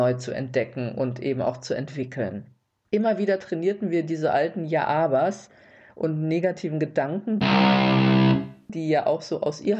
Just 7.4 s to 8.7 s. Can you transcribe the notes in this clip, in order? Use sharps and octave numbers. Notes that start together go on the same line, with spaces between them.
C2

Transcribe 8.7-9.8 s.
die ja auch so aus ihr